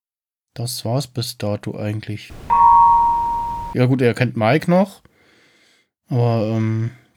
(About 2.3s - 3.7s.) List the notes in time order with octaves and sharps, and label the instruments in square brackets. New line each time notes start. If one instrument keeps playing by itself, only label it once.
[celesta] A#5 B5 C#6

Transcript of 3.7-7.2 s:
Ja, gut, er kennt Mike noch. Aber, ähm,